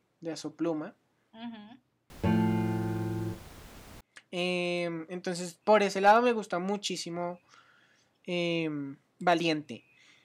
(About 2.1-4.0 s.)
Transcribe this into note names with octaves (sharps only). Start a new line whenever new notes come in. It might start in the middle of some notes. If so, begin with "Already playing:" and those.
A2 F3